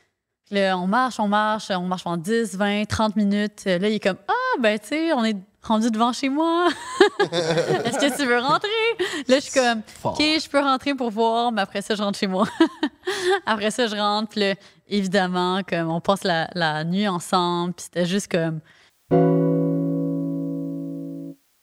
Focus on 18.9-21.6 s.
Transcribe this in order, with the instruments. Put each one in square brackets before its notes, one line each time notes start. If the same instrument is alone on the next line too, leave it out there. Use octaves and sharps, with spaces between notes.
[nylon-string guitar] E3 C#4 F#4 B4 F5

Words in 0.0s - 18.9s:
Là, on marche, on marche, on marche pendant 10, 20, 30 minutes. Là, il est comme, ah, ben, tu sais, on est rendu devant chez moi. Est-ce que tu veux rentrer? Là, je suis comme. OK, je peux rentrer pour voir, mais après ça, je rentre chez moi. après ça, je rentre, puis là, évidemment, comme, on passe la, la nuit ensemble, puis c'était juste comme,